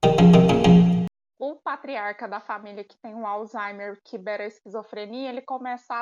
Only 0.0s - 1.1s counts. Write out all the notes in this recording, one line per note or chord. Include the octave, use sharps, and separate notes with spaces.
D#3 G3
C#3 F3
C3 D#3
A#2 C#3
C#3 F3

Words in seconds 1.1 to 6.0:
O patriarca da família que tem o Alzheimer, que beira a esquizofrenia, ele começa a